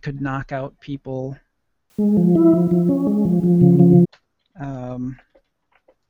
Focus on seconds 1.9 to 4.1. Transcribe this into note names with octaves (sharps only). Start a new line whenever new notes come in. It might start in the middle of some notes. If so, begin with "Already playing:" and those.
G#3
F3
E4
F3
F3
C#4
G#3
F3
F3
C#3
F3